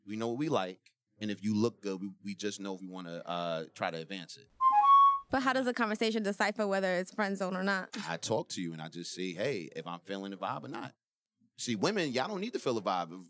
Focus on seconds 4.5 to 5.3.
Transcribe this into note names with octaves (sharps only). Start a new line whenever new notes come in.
C6
G#5
C#6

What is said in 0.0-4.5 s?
We know what we like, and if you look good, we, we just know if we want to uh try to advance it.